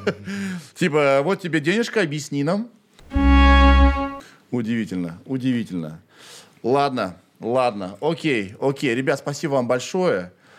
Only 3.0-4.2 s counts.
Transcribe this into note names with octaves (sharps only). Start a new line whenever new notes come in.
C2 C#4